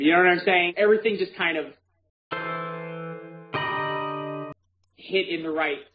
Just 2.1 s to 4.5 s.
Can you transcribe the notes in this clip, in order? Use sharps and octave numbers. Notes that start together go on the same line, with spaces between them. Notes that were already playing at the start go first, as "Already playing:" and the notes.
E3 A4 C5
D3 G4 D#5 A#5 B5